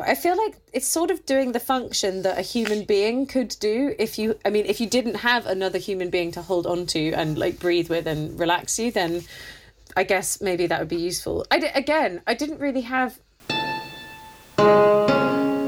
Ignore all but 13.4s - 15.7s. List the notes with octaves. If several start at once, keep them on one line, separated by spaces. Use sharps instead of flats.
A5
G#3
C#4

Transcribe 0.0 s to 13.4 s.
I feel like it's sort of doing the function that a human being could do if you I mean if you didn't have another human being to hold on to and like breathe with and relax you then I guess maybe that would be useful. I again, I didn't really have